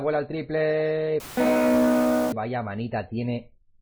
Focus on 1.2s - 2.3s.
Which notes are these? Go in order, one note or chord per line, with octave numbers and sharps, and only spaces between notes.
B3 D#4